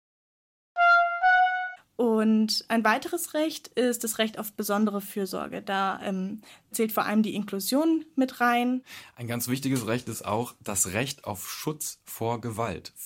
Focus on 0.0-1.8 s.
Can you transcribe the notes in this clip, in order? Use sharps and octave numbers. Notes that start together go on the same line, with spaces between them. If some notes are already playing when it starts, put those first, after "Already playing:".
F5
F#5